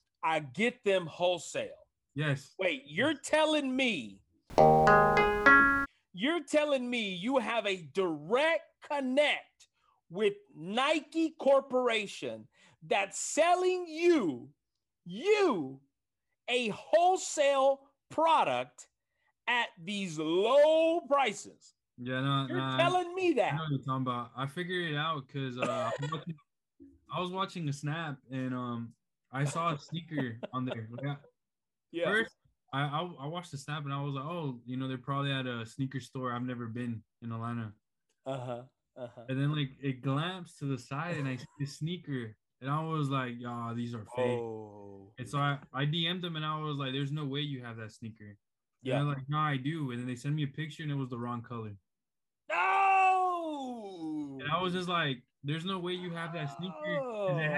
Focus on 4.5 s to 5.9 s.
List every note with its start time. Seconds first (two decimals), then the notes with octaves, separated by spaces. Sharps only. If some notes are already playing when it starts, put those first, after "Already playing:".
4.58 D#2
4.87 G#3
5.17 G#4
5.46 C#4